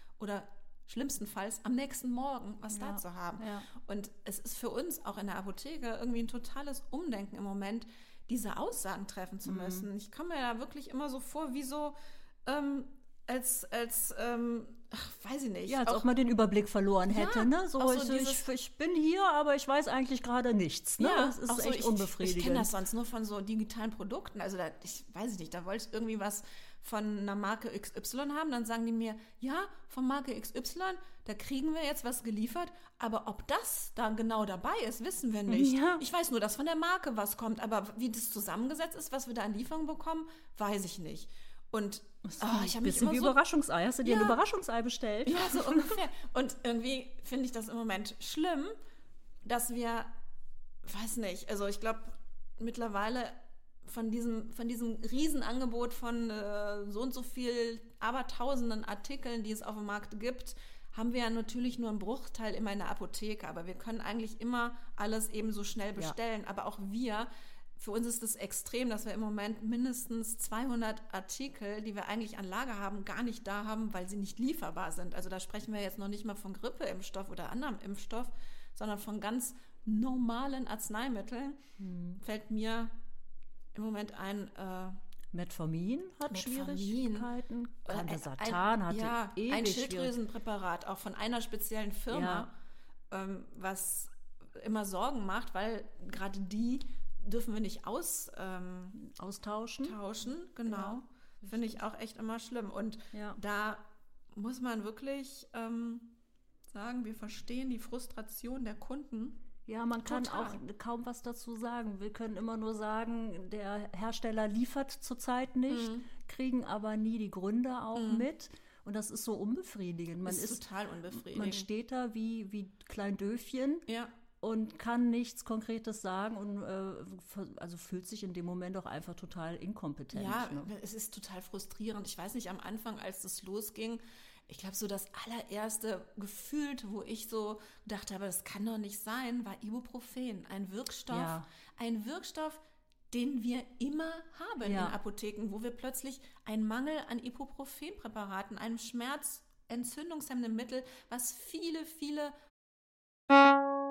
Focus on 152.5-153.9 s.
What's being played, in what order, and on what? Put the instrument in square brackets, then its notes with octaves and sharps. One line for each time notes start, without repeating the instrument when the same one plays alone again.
[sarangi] C#4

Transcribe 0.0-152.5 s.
oder schlimmstenfalls am nächsten Morgen was da Ja, zu haben. ja. Und es ist für uns auch in der Apotheke irgendwie ein totales Umdenken im Moment, diese Aussagen treffen Mhm. zu müssen. Ich komme mir da wirklich immer so vor, wie so, ähm, als, als ähm, ach, weiß ich nicht. Ja, als auch, ob man den Überblick verloren hätte. Ja, ne? so, so ich, so dieses- ich, bin hier, aber ich weiß eigentlich gerade nichts. Ne? Ja, das ist so, echt ich, unbefriedigend. Ich kenne das sonst nur von so digitalen Produkten. Also da, ich weiß ich nicht, da wollte ich irgendwie was von einer Marke XY haben, dann sagen die mir, ja, von Marke XY, da kriegen wir jetzt was geliefert, aber ob das da genau dabei ist, wissen wir nicht. Ja. Ich weiß nur, dass von der Marke was kommt, aber wie das zusammengesetzt ist, was wir da an Lieferung bekommen, weiß ich nicht. Und ah, ich habe mich Bisschen immer wie so Überraschungsei. Hast du dir ein Ja. Überraschungsei bestellt? ja, so ungefähr. Und irgendwie finde ich das im Moment schlimm, dass wir, weiß nicht, also ich glaube mittlerweile von diesem, von diesem Riesenangebot von äh, so und so viel, abertausenden Artikeln, die es auf dem Markt gibt, haben wir ja natürlich nur einen Bruchteil immer in der Apotheke. Aber wir können eigentlich immer alles eben so schnell bestellen. Aber auch wir, für uns ist es extrem, dass wir im Moment mindestens 200 Artikel, die wir eigentlich an Lager haben, gar nicht da haben, weil sie nicht lieferbar sind. Also da sprechen wir jetzt noch nicht mal von Grippeimpfstoff oder anderem Impfstoff, sondern von ganz normalen Arzneimitteln. Fällt mir im Moment ein, äh, Metformin hat Metformin. Schwierigkeiten. Äh, Candesatan hatte ja, ewig ein. Schilddrüsenpräparat, auch von einer speziellen Firma, ähm, was immer Sorgen macht, weil gerade die dürfen wir nicht austauschen. austauschen. tauschen. Genau. Finde ich auch echt immer schlimm. Und Ja. da muss man wirklich ähm, sagen, wir verstehen die Frustration der Kunden. Ja, man kann Total. auch kaum was dazu sagen. Wir können immer nur sagen, der Hersteller liefert zurzeit nicht, Mhm. kriegen aber nie die Gründe auch mit. Und das ist so unbefriedigend. Man ist, ist, total unbefriedigend. man steht da wie, wie klein Döfchen ja. Und kann nichts Konkretes sagen und äh, also fühlt sich in dem Moment auch einfach total inkompetent. Ja, ne? es ist total frustrierend. Ich weiß nicht, am Anfang, als das losging, ich glaube, so das allererste gefühlt, wo ich so gedacht habe, das kann doch nicht sein, war Ibuprofen. Ein Wirkstoff, Ja. ein Wirkstoff, den wir immer haben Ja. in Apotheken, wo wir plötzlich einen Mangel an Ibuprofenpräparaten, einem schmerzentzündungshemmenden Mittel, was viele, viele